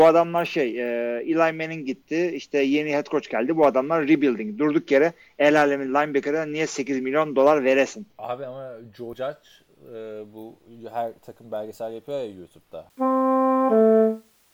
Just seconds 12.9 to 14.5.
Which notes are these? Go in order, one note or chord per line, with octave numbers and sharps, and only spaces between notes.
C4
A3